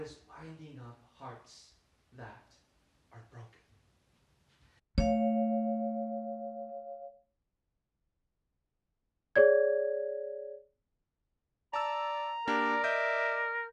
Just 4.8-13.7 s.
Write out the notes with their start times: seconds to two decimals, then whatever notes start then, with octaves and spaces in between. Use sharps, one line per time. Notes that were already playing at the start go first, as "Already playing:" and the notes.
4.98 A3 C#5 F5
9.36 G#4 C#5 D5 G#6
11.73 D5 A5 A#5 E6
12.47 A#3 D4 G4 A#4 D5
12.84 D#5 E5 D6 G6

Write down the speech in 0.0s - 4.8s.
is binding up hearts that are broken.